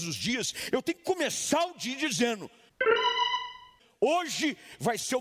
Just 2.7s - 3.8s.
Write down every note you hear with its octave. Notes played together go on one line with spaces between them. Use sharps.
C5
A4
A#4
B5